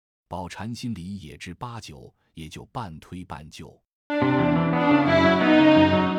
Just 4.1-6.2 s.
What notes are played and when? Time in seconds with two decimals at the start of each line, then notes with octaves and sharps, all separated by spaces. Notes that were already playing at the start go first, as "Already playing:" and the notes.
Already playing: D4
4.22 C3
4.39 E2
4.56 E3
4.73 B3 D4
4.91 C#3
5.07 F#2 E4
5.25 F#3
5.41 B3 D#4
5.59 C#3
5.76 F#2
5.93 F#3